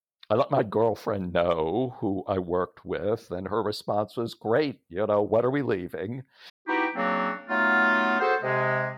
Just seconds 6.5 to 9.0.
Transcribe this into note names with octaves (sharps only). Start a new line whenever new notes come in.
B3 D#4 E4 F#4 G4
C#3 F#3 A#3 C4 D4 F#4
F#3 A3 B3 D#4 F4
F#4 G#4 A4 C5
C3 G#3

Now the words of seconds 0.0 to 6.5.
i let my girlfriend know who i worked with and her response was great you know what are we leaving?